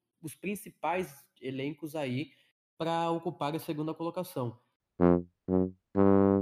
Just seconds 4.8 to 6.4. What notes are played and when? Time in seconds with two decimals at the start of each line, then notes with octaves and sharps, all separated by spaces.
5.00 F2
5.48 F#2
5.96 G2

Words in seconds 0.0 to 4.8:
os principais elencos aí para ocupar a segunda colocação.